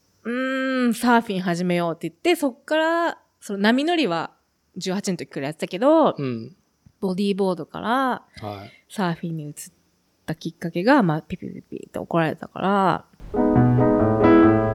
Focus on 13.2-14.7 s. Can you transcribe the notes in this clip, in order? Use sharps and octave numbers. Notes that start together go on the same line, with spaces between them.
G#3 B3 D#4
B2
G#3 B3 D#4
A2
G#3 B3 E4
A2